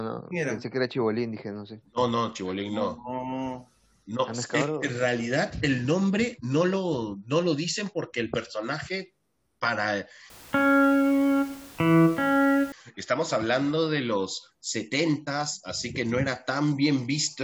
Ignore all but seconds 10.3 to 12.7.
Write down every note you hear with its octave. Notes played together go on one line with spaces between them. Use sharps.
C#4
E3
C#4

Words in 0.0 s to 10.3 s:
no, pensé que era Chibolín, dije, no sé. No, no, Chibolín no. No, en realidad el nombre no lo, no lo dicen porque el personaje para,